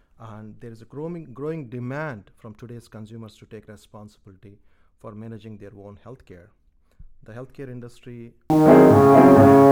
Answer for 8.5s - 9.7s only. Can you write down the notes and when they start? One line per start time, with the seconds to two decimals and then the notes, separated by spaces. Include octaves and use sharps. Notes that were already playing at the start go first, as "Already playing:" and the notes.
Already playing: D#3
8.66 F#3 C4 E4 G#4
8.89 A2 C#3
9.13 F#3 C4 E4 G#4
9.36 A2 C#3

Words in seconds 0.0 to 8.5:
and there is a growing growing demand from today's consumers to take responsibility for managing their own healthcare. The healthcare industry,